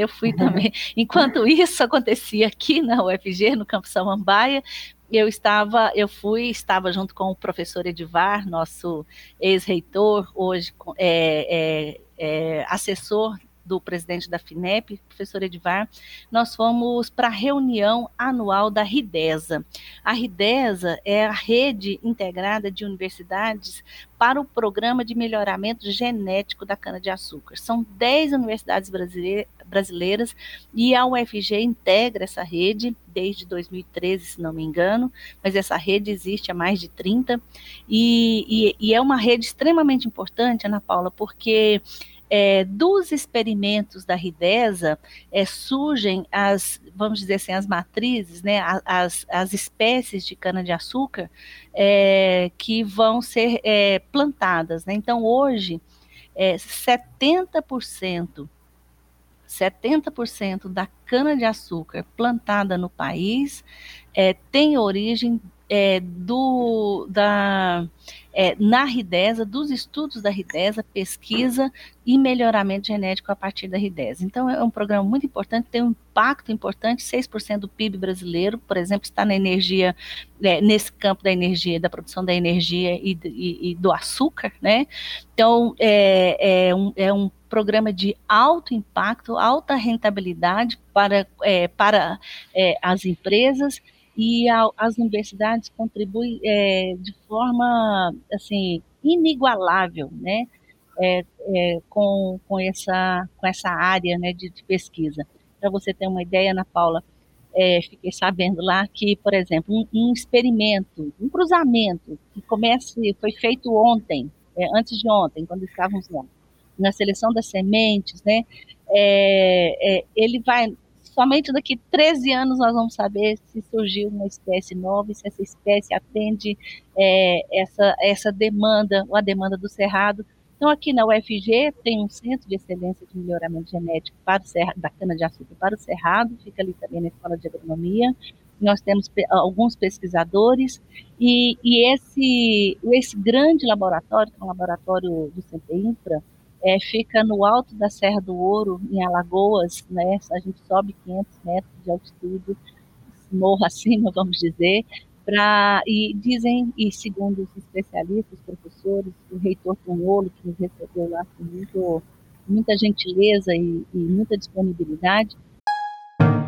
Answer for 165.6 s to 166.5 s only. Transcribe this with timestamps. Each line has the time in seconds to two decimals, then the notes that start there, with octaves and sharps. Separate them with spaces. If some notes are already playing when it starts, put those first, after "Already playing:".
165.67 G#5
166.20 A2 D3 D#3 A#3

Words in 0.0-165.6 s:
Eu fui também, enquanto isso acontecia aqui na UFG, no Campo Samambaia, eu estava, eu fui, estava junto com o professor Edivar, nosso ex-reitor, hoje é, é, é, assessor do presidente da FINEP, professor Edivar, nós fomos para a reunião anual da RIDESA. A RIDESA é a rede integrada de universidades para o programa de melhoramento genético da cana-de-açúcar. São 10 universidades brasileiras e a UFG integra essa rede desde 2013, se não me engano, mas essa rede existe há mais de 30 e, e, e é uma rede extremamente importante, Ana Paula, porque é, dos experimentos da Ridesa é, surgem as, vamos dizer assim, as matrizes, né, as, as espécies de cana-de-açúcar é, que vão ser é, plantadas. Né? Então, hoje, 70% é, 70% da cana-de-açúcar plantada no país é, tem origem é, do, da, é, na RIDESA, dos estudos da RIDESA, pesquisa e melhoramento genético a partir da RIDESA. Então, é um programa muito importante, tem um impacto importante, 6% do PIB brasileiro, por exemplo, está na energia, é, nesse campo da energia, da produção da energia e, e, e do açúcar, né? Então, é, é, um, é um programa de alto impacto, alta rentabilidade para, é, para é, as empresas e a, as universidades contribuem é, de forma assim inigualável, né, é, é, com, com, essa, com essa área né, de, de pesquisa. Para você ter uma ideia, Ana Paula, é, fiquei sabendo lá que, por exemplo, um, um, experimento, um cruzamento que comece, foi feito ontem, é, antes de ontem, quando estávamos lá, na seleção das sementes, né, é, ele vai somente daqui 13 anos nós vamos saber se surgiu uma espécie nova se essa espécie atende é, essa, essa demanda, a demanda do cerrado. Então, aqui na UFG tem um centro de excelência de melhoramento genético para o cerrado, da cana-de-açúcar para o cerrado, fica ali também na Escola de Agronomia. Nós temos pe alguns pesquisadores e, e esse, esse grande laboratório, que é um laboratório do CEPINFRA, é, fica no alto da Serra do Ouro, em Alagoas, né? A gente sobe 500 metros de altitude, morro acima, vamos dizer, para e dizem e segundo os especialistas, os professores, o reitor Tonolo que nos recebeu lá com muito, muita gentileza e, e muita disponibilidade,